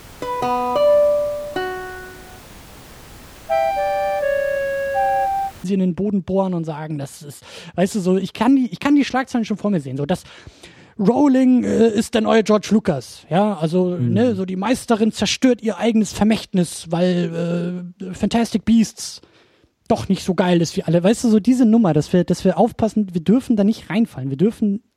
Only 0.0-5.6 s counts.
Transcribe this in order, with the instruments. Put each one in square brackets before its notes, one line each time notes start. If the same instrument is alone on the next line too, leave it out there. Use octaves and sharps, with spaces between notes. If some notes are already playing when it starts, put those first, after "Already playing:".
[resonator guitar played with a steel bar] B4
B3
D5
F#4
[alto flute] E5 [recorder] G5
[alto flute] D5
[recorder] C#5
[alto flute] G5